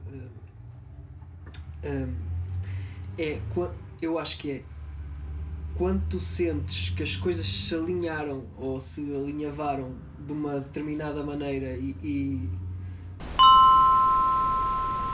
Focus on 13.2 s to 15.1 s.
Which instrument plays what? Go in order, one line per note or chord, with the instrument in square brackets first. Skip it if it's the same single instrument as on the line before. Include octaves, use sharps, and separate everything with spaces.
[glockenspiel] C6 E6